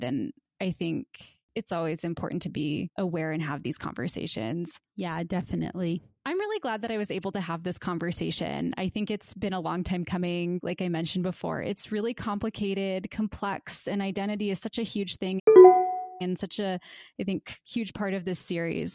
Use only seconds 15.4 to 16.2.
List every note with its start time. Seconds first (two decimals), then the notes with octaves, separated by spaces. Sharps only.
15.47 A4
15.56 F#4
15.64 F#5